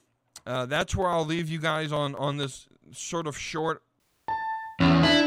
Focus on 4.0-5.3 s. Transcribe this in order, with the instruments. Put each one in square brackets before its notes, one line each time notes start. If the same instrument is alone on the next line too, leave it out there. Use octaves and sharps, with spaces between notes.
[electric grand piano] A5
[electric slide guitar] E2 [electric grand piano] C#4
[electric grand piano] D4 [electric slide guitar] E4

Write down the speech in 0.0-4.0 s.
uh, that's where I'll leave you guys on on this sort of short